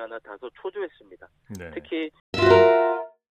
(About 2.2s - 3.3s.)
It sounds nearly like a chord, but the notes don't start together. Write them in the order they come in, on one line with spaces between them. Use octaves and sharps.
E5 F4 F#4 C5 A#4